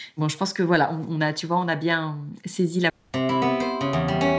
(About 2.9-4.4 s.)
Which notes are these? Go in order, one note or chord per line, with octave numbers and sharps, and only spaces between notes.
C3
E4
B3
C5
C#3
E2
G3
C#4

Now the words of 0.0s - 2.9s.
Bon, je pense que voilà, on, on a tu vois, on a bien saisi la